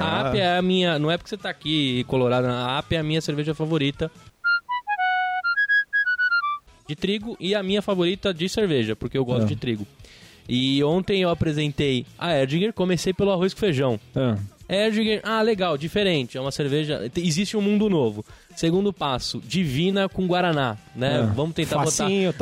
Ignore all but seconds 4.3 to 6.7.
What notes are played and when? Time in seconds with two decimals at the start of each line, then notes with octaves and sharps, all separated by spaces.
4.44 F6
4.69 B5
4.87 G#5
4.98 F#5
5.44 F6
5.56 G#6
5.68 G#6
5.93 G#6
6.06 F#6
6.18 F#6
6.30 F6
6.42 D6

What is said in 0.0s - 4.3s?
A Apia é a minha. Não é porque você tá aqui colorado, a Apia é a minha cerveja favorita